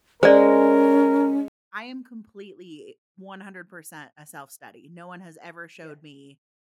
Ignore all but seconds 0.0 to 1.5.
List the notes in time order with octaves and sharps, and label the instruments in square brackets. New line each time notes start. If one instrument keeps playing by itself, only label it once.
[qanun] G#3 [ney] C#4 [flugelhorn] A#4 [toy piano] C5 D5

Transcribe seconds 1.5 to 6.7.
I am completely 100% a self study. No one has ever showed yeah. me